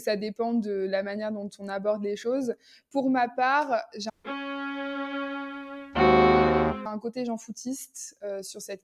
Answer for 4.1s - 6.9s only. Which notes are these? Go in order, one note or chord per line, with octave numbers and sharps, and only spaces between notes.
C#4
D#2 G#3 C4 F#4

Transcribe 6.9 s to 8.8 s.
un côté j'en foutiste sur cette